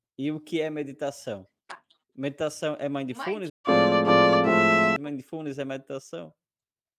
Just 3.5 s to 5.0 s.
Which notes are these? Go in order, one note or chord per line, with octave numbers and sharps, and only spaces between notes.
A2 F3 G#3 C4 F4 D5
A2 F3 G#3 C4 F4 D5
A2 F3 G#3 C4 F4 E5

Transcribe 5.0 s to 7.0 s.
Mindfulness é meditação?